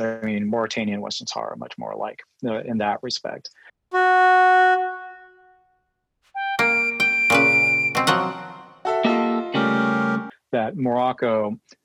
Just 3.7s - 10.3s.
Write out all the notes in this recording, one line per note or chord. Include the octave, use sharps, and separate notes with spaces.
F#4
G5
A#3 D7
G5 D7
A#2 C#3 B4
B2 C4
F3 F#3 F#5
F#4 A4 E5
A#3 F4 G4 A4 D#5
C#3 G3 A3 C#4 G4 A#4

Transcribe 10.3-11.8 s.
That Morocco